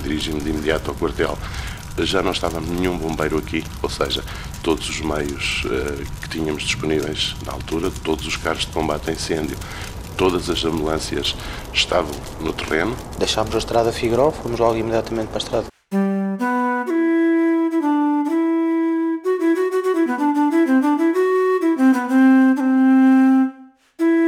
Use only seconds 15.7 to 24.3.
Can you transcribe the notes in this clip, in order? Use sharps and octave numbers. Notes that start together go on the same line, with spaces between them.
G3
B3
F#4
E4
E4
D4
D4
E4
F#4
E4
F#4
F#4
F#4
E4
B3
D4
D4
E4
C4
D4
E4
F#4
E4
C4
B3
C4
D4
C4
E4